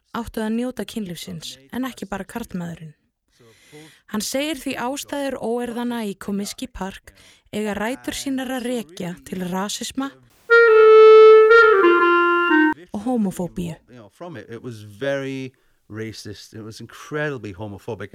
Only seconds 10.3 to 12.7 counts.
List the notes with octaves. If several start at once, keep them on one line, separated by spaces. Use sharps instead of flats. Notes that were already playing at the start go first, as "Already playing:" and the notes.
A#4
A4
A#4
A4
G4
F4
F4
D#4